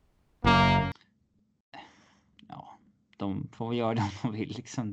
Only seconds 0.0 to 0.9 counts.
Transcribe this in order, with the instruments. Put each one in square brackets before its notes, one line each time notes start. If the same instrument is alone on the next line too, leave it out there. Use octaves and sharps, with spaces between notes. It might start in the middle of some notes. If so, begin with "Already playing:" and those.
[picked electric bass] F#1 F#2 [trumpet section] A#3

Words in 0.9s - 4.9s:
ja, de får göra det om de vill liksom.